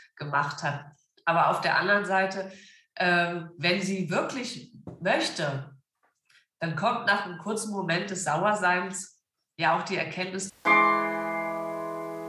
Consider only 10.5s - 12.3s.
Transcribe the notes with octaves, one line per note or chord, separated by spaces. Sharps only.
E3 G#3 C6 D6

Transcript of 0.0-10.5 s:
gemacht hat. Aber auf der anderen Seite, äh, wenn sie wirklich möchte, dann kommt nach einem kurzen Moment des Sauerseins ja auch die Erkenntnis